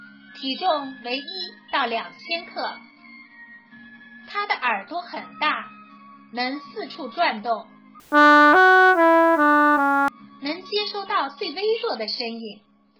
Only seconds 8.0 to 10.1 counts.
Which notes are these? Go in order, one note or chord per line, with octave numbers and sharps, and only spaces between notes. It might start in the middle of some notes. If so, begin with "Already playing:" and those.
D4
F#4
E4
D4
C#4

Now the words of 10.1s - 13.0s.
能接收到最微弱的声音，